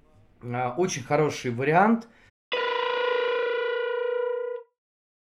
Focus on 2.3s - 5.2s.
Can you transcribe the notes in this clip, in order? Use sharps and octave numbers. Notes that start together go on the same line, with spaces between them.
A#4 B4